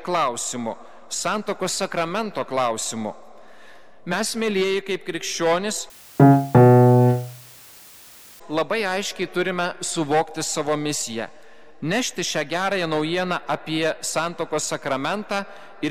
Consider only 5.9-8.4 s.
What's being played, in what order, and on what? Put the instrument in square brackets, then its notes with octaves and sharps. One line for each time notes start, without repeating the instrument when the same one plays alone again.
[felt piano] C#3
B2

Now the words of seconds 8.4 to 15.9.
labai aiškiai turime suvokti savo misiją- nešti šią gerąją naujieną apie santokos sakramentą ir